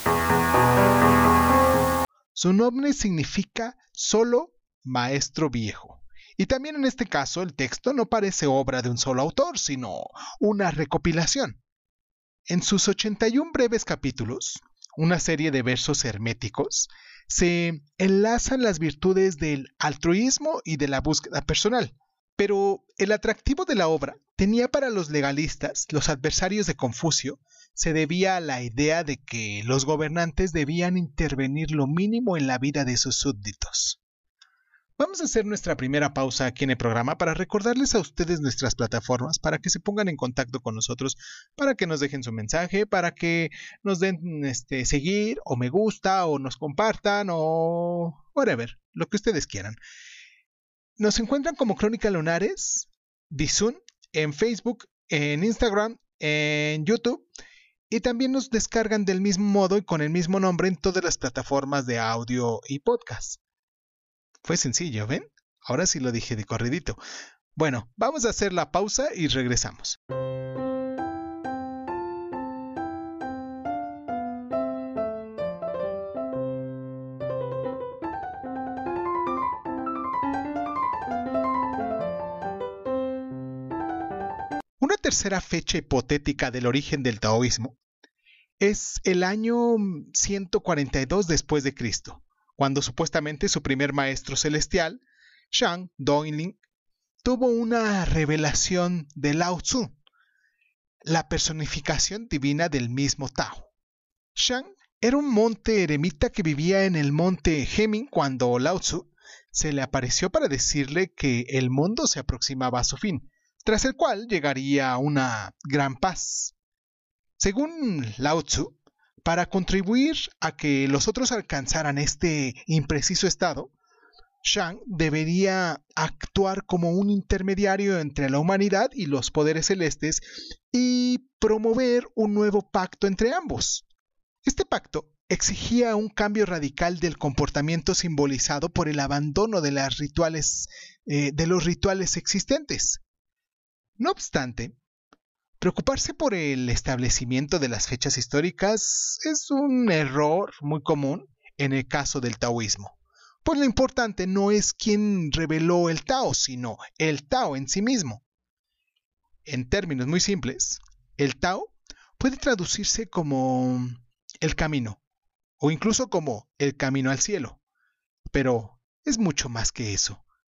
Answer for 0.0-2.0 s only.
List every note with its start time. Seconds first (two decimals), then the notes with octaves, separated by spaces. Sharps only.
0.06 E2
0.30 E2
0.54 B2
0.77 G3
1.01 E2
1.25 E2
1.49 C4
1.74 E2